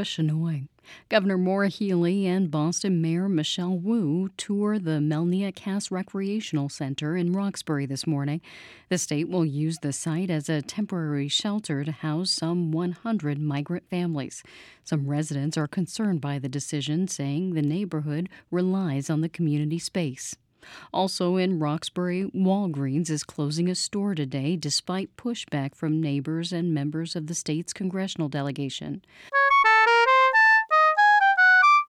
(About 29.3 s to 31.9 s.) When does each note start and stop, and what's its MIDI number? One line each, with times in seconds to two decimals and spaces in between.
29.34 29.47 73
29.50 29.64 85
29.64 29.83 69
29.86 30.04 70
30.07 30.28 72
30.34 30.58 81
30.71 30.90 75
30.98 31.18 80
31.21 31.32 79
31.38 31.61 78
31.63 31.78 86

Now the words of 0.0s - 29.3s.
Shenoy. Governor Maura Healey and Boston Mayor Michelle Wu tour the Melnea Cass Recreational Center in Roxbury this morning. The state will use the site as a temporary shelter to house some 100 migrant families. Some residents are concerned by the decision, saying the neighborhood relies on the community space. Also in Roxbury, Walgreens is closing a store today despite pushback from neighbors and members of the state's congressional delegation.